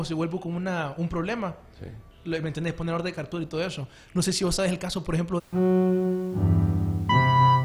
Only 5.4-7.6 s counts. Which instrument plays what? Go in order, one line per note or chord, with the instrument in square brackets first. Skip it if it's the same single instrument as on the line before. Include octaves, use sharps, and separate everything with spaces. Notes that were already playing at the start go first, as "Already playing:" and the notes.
[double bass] F#3
E2 G2
[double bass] C3 [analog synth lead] B5